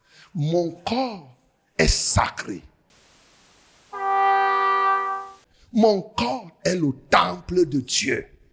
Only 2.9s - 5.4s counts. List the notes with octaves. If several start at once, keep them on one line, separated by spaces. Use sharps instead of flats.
B3 G4